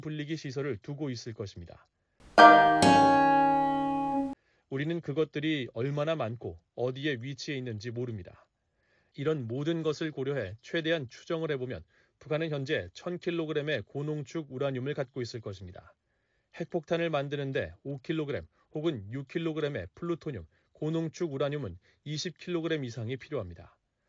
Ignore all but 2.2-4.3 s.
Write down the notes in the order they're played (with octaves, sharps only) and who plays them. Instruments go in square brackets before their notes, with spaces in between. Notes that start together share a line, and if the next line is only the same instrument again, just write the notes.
[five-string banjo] D#3 G4 F5
[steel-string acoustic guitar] C#4